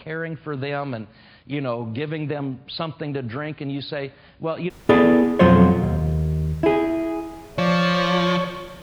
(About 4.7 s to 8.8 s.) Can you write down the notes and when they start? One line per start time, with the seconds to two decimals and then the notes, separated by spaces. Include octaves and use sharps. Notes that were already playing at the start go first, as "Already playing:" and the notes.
4.89 B3 E4 G#4 A4 D5
5.39 B1 F2 F#3 F4 C5 C#5
5.82 D#2
6.63 E4 G#4
7.58 F3 C#5 D5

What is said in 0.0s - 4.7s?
caring for them and, you know, giving them something to drink. And you say, well, you